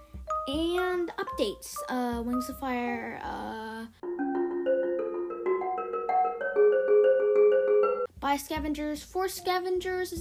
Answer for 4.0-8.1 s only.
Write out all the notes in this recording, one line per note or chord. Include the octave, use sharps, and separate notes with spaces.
F4
C#4
F4
F4
C5
F4
A4
F4
A#4
F#4
F#5
A#4
A#4
F#5
A#4
C#5
G#4
C5
G#4
C5
G#4
G#4
C5
G#4
B4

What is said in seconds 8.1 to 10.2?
by Scavengers. Four Scavengers is